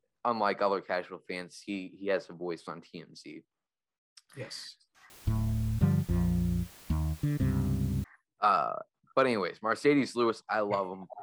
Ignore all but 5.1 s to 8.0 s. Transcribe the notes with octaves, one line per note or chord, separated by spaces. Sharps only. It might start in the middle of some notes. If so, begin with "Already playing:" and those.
D1 A2
G2 D3 F3 G3
A#1 F2 F3
D#2
D3
C#2 G2 C3